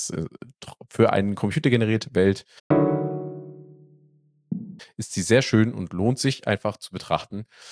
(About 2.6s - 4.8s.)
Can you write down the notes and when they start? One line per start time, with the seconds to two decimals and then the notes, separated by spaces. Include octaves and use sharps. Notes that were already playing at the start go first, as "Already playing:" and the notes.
2.70 D3 D#3 F#3 E4 F#4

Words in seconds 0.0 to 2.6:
Äh, für eine computergenerierte Welt